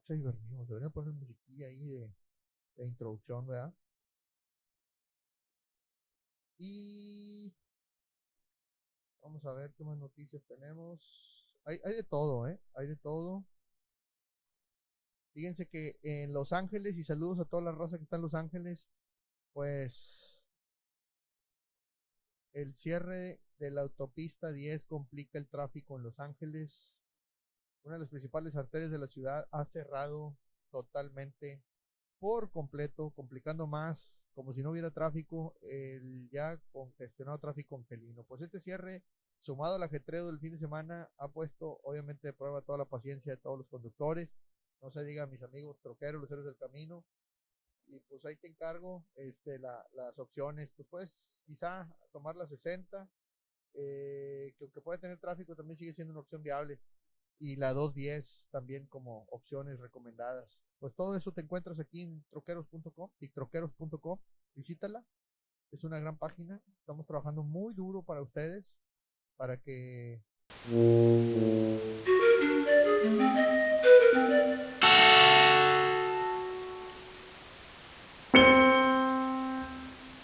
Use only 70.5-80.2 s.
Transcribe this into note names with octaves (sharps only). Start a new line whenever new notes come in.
A#2
A2
F#4
A#4
D4
D5
G#4
A3
C4
D#5
B4
A#4
C4
D5
F#4 A4
C4 C#7 G7